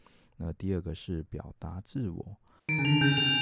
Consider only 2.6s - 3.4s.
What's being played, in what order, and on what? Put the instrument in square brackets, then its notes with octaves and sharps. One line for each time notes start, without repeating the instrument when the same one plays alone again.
[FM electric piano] D#3 [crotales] D7
[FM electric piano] C#3
[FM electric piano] D3 [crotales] F7
[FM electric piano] C#3 [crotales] G6
[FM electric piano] C#3
[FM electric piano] C3 [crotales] F7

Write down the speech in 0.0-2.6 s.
那第二个是表达自我，